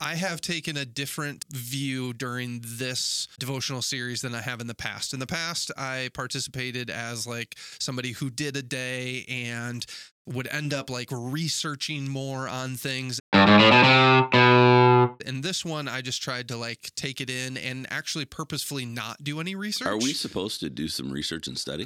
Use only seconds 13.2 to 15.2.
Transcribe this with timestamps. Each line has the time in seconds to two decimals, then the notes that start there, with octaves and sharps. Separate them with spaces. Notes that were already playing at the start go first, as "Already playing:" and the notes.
13.34 G2
13.47 G#2
13.60 A2
13.72 B2
13.84 C3
14.34 B2